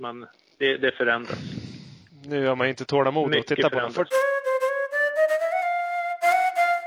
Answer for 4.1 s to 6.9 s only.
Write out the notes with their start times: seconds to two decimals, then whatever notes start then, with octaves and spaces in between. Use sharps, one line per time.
4.12 C5
4.22 C#5
4.45 C5
4.61 C5
4.69 C#5
4.92 D5
5.16 D#5
5.29 D#5
5.39 E5
5.52 F#5
5.62 F5
6.21 F5
6.32 F#5
6.56 F5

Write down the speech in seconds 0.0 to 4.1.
Men det, det förändras. Nu har man inte tålamod att titta på en förändras.